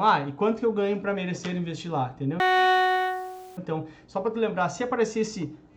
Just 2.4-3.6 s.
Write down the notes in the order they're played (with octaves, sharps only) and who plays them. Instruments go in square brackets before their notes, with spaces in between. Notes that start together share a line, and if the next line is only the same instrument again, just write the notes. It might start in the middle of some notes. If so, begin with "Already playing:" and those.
Already playing: [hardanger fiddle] F#4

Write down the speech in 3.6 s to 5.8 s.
Então, só para tu lembrar, se aparecesse